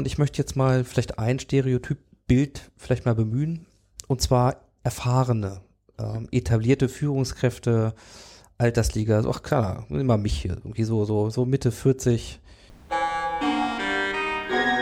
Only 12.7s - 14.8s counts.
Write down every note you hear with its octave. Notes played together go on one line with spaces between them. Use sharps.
E3 C5 G#5
A#3 D4 F#5 C#6
G3
D#4
C3 B3 F#4 G#4 F#5 G#6 A#6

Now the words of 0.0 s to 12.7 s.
Und ich möchte jetzt mal vielleicht ein Stereotypbild vielleicht mal bemühen, und zwar erfahrene, ähm, etablierte Führungskräfte, Altersliga, ach klar, immer mich hier, irgendwie so, so, so Mitte 40,